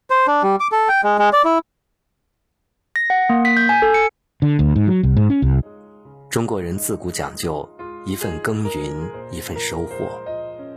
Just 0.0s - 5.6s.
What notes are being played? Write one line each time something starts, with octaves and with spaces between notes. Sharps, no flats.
C5
D4
G3
D6
A4
G5
G#3
G#3
D5
E4
A#6
F#5
A#3
B6
G6
G#5
A4
C#7
D3
D2
G#2
F#3
C2
G#2
C#4
C2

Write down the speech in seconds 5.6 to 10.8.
中国人自古讲究一份耕耘一份收获。